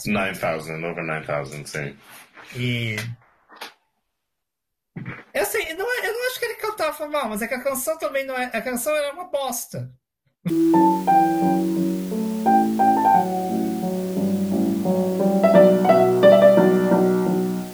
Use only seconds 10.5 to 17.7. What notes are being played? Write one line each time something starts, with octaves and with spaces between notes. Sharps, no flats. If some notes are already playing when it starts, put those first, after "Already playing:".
Already playing: E3
F#2 A5
E3 G5
F#2
F#2
A3
A1 G5
A1 G5
A5
G5
F#3 F#5
A1
F#3
G2
A1
F#3
G3
E5
B1 D5
F#5
B2 E5
G3 D5
E5
D5
B1
B1
B1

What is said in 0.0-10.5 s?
9,000, over 9,000, sim. E. Eu sei, não, é, eu não acho que ele cantava mal, mas é que a canção também não é. A canção era uma bosta.